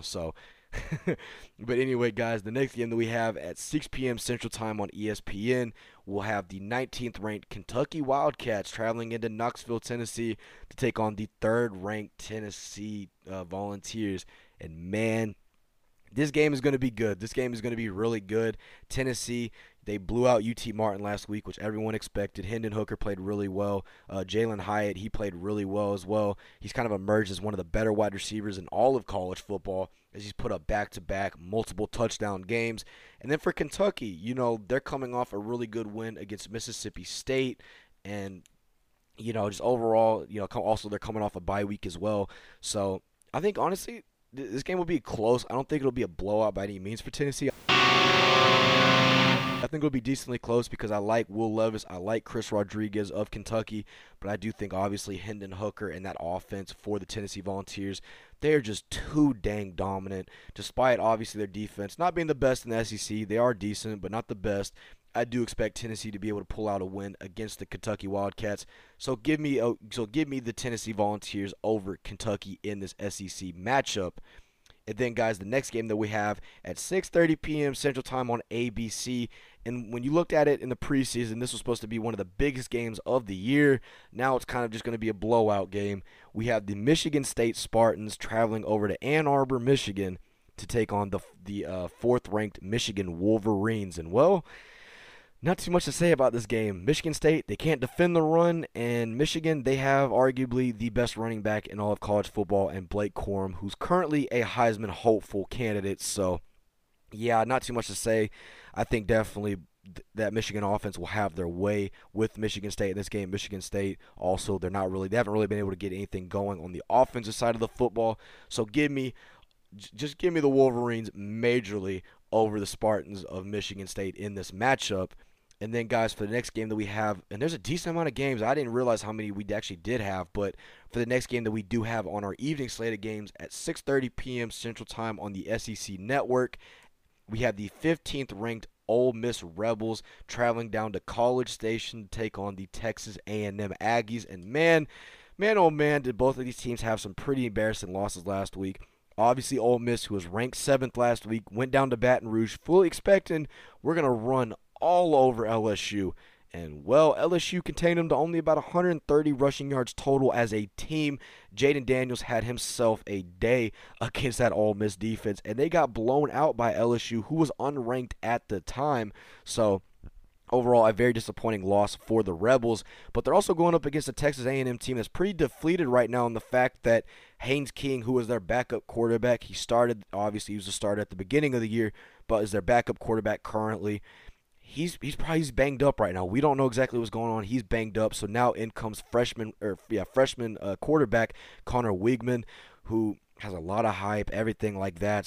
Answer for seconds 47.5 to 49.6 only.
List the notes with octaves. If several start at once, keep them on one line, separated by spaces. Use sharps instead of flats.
C3 F#3